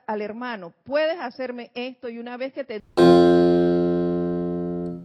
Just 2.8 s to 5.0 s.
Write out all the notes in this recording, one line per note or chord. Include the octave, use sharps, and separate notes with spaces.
F2 F3